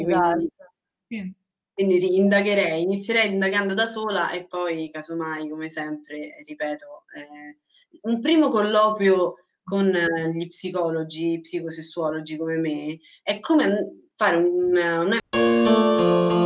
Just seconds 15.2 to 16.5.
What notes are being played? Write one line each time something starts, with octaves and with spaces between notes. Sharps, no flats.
A#2 C#5
A3 D5
F3
F3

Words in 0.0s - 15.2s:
Quindi, sì. Quindi sì, indagherei, inizierei indagando da sola e poi casomai, come sempre, ripeto, eh, un primo colloquio con eh, gli psicologi, psicosessuologi come me, è come fare un, una